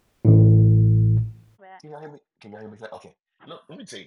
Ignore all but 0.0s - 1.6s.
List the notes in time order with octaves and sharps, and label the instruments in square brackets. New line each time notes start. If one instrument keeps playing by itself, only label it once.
[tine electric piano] A1 A2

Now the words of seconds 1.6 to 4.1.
bad. can y'all hear me? Can y'all hear me? Okay. Look, let me tell you